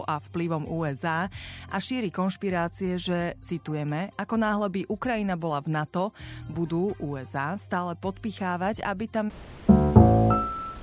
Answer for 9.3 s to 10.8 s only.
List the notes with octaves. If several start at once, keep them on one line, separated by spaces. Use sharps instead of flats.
D2
A1
E6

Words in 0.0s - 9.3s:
a vplyvom USA a šíri konšpirácie, že, citujeme, ako náhle by Ukrajina bola v NATO, budú USA stále podpichávať, aby tam